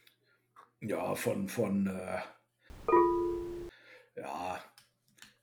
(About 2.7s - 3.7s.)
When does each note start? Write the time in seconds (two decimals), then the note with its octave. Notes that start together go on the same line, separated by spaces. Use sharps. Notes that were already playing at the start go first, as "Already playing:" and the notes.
2.88 A4
2.92 F4
2.96 G#4